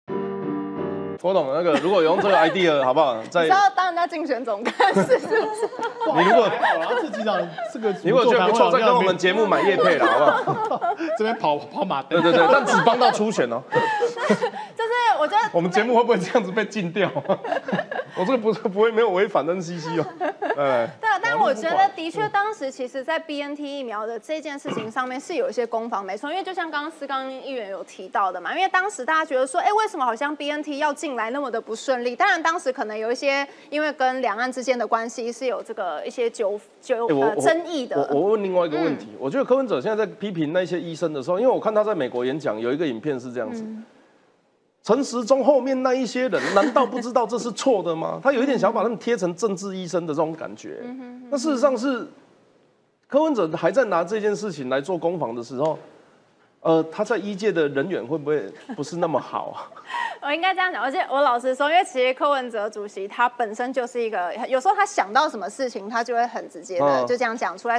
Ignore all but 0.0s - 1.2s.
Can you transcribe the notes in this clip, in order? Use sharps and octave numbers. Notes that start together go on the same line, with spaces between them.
G2 D3 G3 A#3
G2 D3 G3 A#3
F#2 D#3 G3 A#3 D4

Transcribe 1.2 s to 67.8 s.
我懂，那个如果有用这个 idea，好不好？在你知道当人家竞选总干事是不是？你如果然后这几场这个你如果觉得不错，再跟我们节目买叶配了，好不好？这边跑跑马灯，对对对，但只帮到初选哦。就是我觉得我们节目会不会这样子被禁掉？我这个不是不会没有违反 NCC 哦。哎，对啊，但我觉得的确，当时其实，在 BNT 疫苗的这件事情上面是有一些攻防，没错。因为就像刚刚思刚议员有提到的嘛，因为当时大家觉得说，哎，为什么好像 BNT 要进来那么的不顺利？当然，当时可能有一些因为跟两岸之间的关系是有这个一些纠纠呃争议的。我我问另外一个问题，我觉得柯文哲现在在批评那些医生的时候，因为我看他在美国演讲有一个影片是这样子。陈时中后面那一些人，难道不知道这是错的吗？他有一点想把他们贴成政治医生的这种感觉。那事实上是柯文哲还在拿这件事情来做攻防的时候，呃，他在一届的人缘会不会不是那么好啊？我应该这样讲，而且我老实说，因为其实柯文哲主席他本身就是一个，有时候他想到什么事情，他就会很直接的嗯就这样讲出来。